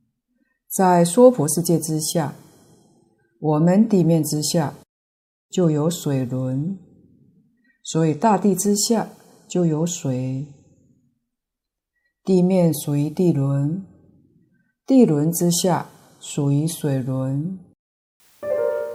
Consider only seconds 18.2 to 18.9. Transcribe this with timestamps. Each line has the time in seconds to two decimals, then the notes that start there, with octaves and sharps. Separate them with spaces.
18.43 D5
18.50 C5
18.58 A#4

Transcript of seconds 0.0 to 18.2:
在娑婆世界之下。我们地面之下就有水轮，所以大地之下就有水。地面属于地轮，地轮之下属于水轮，